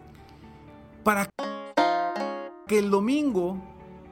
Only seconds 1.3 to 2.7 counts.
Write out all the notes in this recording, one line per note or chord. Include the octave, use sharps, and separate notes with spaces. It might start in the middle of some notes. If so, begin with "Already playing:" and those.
G#3 C#4
F3 D#4 F4
G#3 C#4